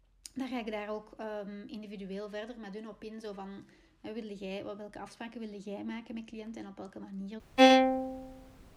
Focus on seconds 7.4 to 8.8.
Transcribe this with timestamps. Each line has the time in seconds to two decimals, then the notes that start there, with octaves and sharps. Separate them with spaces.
7.58 C4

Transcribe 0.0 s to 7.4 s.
dan ga ik daar ook um, individueel verder met hun op in. Zo van, wilde jij, welke afspraken wilde jij maken met cliënten en op welke manier?